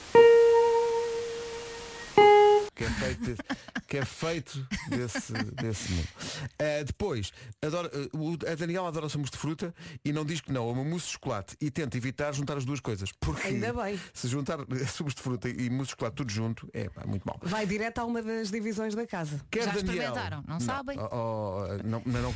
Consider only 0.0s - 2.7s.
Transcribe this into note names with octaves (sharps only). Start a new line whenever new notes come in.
A#4
G#4